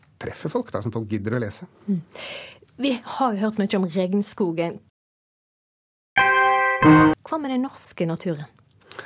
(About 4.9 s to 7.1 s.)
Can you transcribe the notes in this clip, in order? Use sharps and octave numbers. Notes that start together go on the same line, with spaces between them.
G4 C5 G5
D#3 F#4 C5